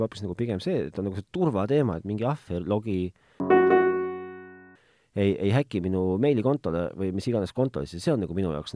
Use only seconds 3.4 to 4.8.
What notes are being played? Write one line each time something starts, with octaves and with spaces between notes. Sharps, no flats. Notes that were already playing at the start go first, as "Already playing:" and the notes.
Already playing: F#2 C#3
F#4
F#4